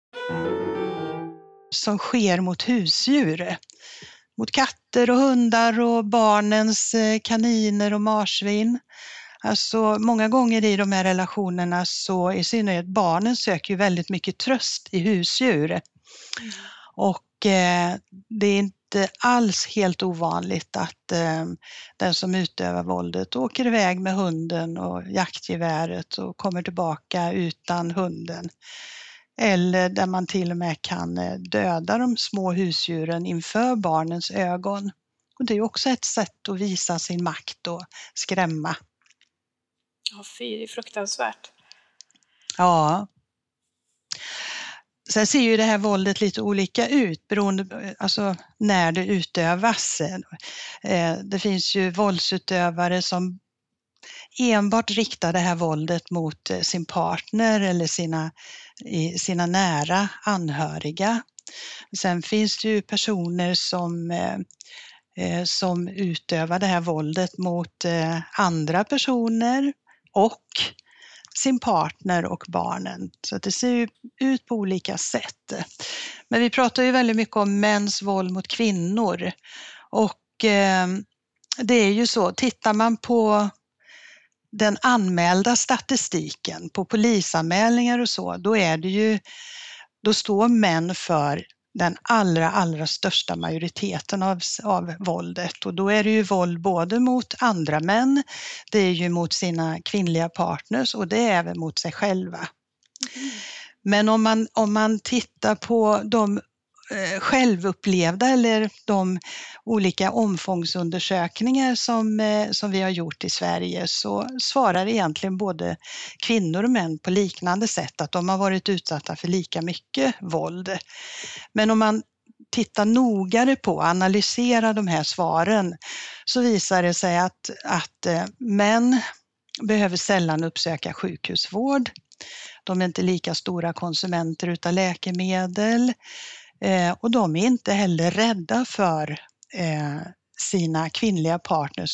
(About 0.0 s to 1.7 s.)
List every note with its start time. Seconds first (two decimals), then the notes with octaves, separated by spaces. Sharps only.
0.14 B4
0.29 E2 E3
0.44 F#2 F#3 A4
0.60 F#2 F#3
0.75 F#3 G4
0.86 E3
0.97 D#3
1.07 E3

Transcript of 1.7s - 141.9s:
som sker mot husdjur. Mot katter och hundar och barnens eh, kaniner och marsvin. Alltså många gånger i de här relationerna så i synnerhet barnen söker ju väldigt mycket tröst i husdjur. Mm. Och eh, det är inte alls helt ovanligt att eh, den som utövar våldet åker iväg med hunden och jaktgeväret och kommer tillbaka utan hunden. Eller där man till och med kan eh, döda de små husdjuren inför barnens ögon. Och det är också ett sätt att visa sin makt och skrämma. Ja, fy, det är fruktansvärt. Ja. Sen ser ju det här våldet lite olika ut beroende på alltså, när det utövas. Eh, det finns ju våldsutövare som enbart rikta det här våldet mot eh, sin partner eller sina, sina nära anhöriga. Sen finns det ju personer som, eh, eh, som utövar det här våldet mot andra personer och sin partner och barnen. Så det ser ut på olika sätt. Men vi pratar ju väldigt mycket om mäns våld mot kvinnor och det är ju så, tittar man på den anmälda statistiken på polisanmälningar och så, då är det ju, då står män för den allra, allra största majoriteten av, av våldet och då är det ju våld både mot andra män, det är ju mot sina kvinnliga partners och det är även mot sig själva. Mm. Men om man, om man tittar på de Eh, självupplevda eller de olika omfångsundersökningar som, eh, som vi har gjort i Sverige så svarar egentligen både kvinnor och män på liknande sätt att de har varit utsatta för lika mycket våld. Men om man tittar nogare på, och analyserar de här svaren så visar det sig att, att eh, män behöver sällan uppsöka sjukhusvård. De är inte lika stora konsumenter utav läkemedel. Eh, och de är inte heller rädda för eh, sina kvinnliga partners